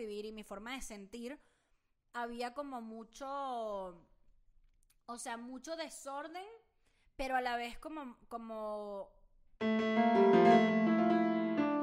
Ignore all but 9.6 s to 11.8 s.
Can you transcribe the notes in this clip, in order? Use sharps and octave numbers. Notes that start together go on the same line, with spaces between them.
A3
A3
A#3
G3
F3
A#3
A3
A3
E4
F4
E4
D4